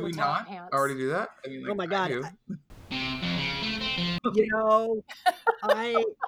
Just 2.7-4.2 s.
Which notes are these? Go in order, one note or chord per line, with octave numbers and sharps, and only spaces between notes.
C3
F2
C#3
A3
C4
F3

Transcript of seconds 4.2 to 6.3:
you know, I